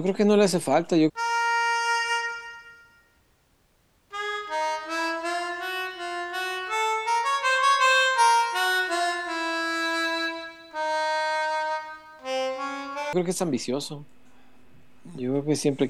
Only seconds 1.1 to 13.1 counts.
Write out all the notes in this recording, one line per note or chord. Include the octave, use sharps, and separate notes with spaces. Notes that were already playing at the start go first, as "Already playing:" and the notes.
A#4
G#4
D#4
E4
F4
F#4
F4
F#4
A4
A#4
C#5
C5
C#5
C5
A#4
F#4
F4
E4
D#4
C4
C#4
D4